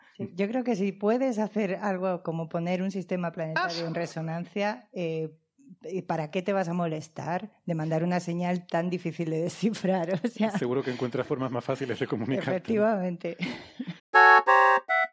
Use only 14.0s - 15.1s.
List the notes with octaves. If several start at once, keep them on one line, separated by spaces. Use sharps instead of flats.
F#4 A4 C#5 G#5
G4 C5 C#5 A#5
E5 F#5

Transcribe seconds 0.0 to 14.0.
Sí, Yo creo que si puedes hacer algo como poner un sistema planetario en resonancia, eh, ¿y ¿para qué te vas a molestar de mandar una señal tan difícil de descifrar? O sea, Seguro que encuentras formas más fáciles de comunicarte. efectivamente.